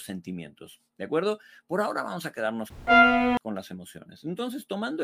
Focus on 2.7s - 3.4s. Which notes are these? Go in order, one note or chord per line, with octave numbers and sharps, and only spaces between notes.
B3 F5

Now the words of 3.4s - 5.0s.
con las emociones. Entonces, tomando